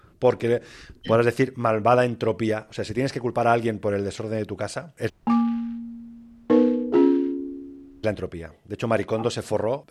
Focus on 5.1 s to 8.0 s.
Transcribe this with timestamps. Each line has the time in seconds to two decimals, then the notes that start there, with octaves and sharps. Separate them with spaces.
5.27 A#3 D6
6.50 B3 D#4 A#4 B4
6.92 C#4 F4 G#4